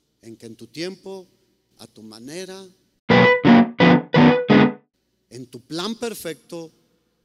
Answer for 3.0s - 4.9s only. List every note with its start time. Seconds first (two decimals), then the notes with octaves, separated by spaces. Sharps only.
3.10 B2 F#3 A#3 B4
3.45 D3 F#3 A#3
3.80 D3 F3 B3 B4
4.14 D#3 F#3 B3 B4
4.50 D3 G#3 B3